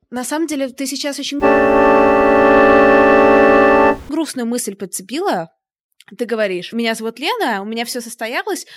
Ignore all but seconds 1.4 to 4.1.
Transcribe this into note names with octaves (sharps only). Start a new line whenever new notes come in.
A3 C#4 D4 G4 A5